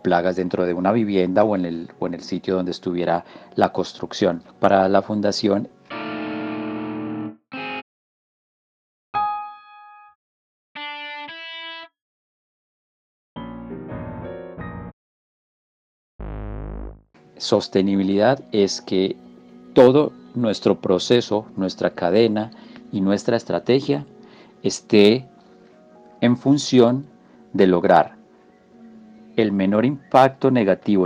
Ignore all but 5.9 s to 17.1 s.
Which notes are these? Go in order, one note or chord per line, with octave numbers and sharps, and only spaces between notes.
A#2 A3 D#4 F4 D5
C4 G#4
G#5 D#6
D4
E4
A#1 A#2 C#4 B5 G7
B2 D#3 F3 G3
E1 A#1 G2 B3 C#5 D#5
F3 C4 F#4 A#4 C#5 D5
F1 A#1 F#2 D#6 A#6
G#1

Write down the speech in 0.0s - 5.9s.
plagas dentro de una vivienda o en el, o en el sitio donde estuviera la construcción. Para la fundación,